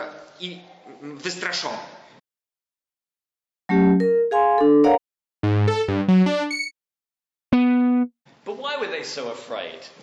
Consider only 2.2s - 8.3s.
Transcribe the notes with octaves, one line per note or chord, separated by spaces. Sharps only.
F#3 A3 C#4 G4
A#4
G#4 F5 G#5 C6
D4 A4
A#4 C#5 D5 F5 F#5 A#5
G#2
A4
G2
F#3
D4
C#7
B3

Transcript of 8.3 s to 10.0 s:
But why were they so afraid?